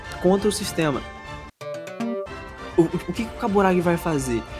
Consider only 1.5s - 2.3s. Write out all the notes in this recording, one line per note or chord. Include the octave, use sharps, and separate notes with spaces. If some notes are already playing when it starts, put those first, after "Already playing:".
D3
E3
F#3
G3 A#3